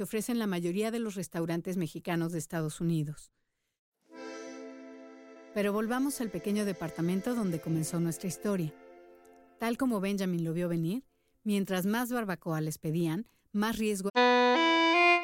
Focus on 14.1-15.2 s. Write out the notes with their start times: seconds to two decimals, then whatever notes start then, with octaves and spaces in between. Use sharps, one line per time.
14.16 B3
14.55 E4
14.94 F4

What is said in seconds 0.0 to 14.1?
ofrecen la mayoría de los restaurantes mexicanos de Estados Unidos. Pero volvamos al pequeño departamento donde comenzó nuestra historia. Tal como Benjamin lo vio venir, Mientras más barbacoa les pedían, más riesgo